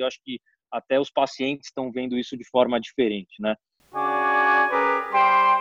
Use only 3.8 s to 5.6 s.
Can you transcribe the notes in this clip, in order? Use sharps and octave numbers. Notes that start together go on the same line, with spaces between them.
C#3 D4 F#4 D5 G#5
C#4 G4 G#4 A#4 B4
G3 C5 G5 C6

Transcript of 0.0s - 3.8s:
E eu acho que até os pacientes estão vendo isso de forma diferente, né?